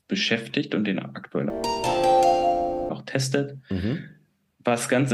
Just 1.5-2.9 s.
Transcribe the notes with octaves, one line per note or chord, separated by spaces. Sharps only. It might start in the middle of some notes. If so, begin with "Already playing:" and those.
Already playing: A2 G3 A#3 E4
A#5
E2 D3 F3 C4 A5
G5
F5